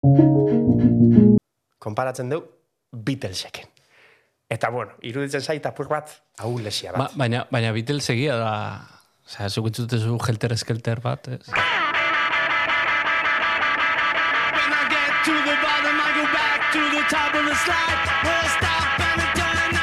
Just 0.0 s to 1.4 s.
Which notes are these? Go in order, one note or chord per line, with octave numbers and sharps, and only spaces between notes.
C#3
D#4
G#4
A#3
A#1
A#1
A#2
G#3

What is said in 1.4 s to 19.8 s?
konparatzen du Beatlesekin. Eta, bueno, iruditzen zait apur bat, ahulesia bat. Ba, baina, baina Beatles egia da, osea, zuk zu helter eskelter bat, ez?